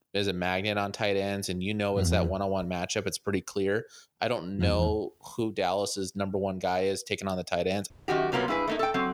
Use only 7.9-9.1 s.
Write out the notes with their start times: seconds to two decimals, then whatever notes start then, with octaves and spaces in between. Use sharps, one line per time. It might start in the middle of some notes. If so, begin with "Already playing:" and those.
8.08 F#2 D#3 F#4 G4
8.32 C3 F#3 A#3 B3 F4
8.48 G2 E4 G#4 B4
8.68 A3 A#3 D#4
8.79 A4 G5
8.94 F#3 C4